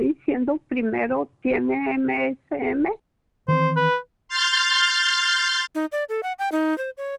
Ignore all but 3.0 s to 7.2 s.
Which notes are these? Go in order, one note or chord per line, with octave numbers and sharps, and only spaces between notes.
D#3 E3 C4 C5
B4
C6 F6 G6 A6
D#4
D5
A4
F#5
G5
D#4
C5
C#5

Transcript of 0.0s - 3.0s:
diciendo primero tiene MSM.